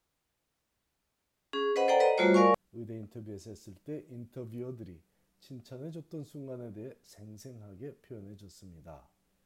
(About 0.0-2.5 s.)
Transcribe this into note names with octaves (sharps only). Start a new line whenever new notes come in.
C#4 G#4
B4 C5 D#5 F#5 B5
A4 C5 D5 F#5 G5 A#5
B4 D#5 A#5
G3 A3 F4 F#4 C5 C#5
A#4 D5 F5 G#5 C#6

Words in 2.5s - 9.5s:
의대 인터뷰에서 했을 때 인터뷰어들이 칭찬해 줬던 순간에 대해 생생하게 표현해 줬습니다.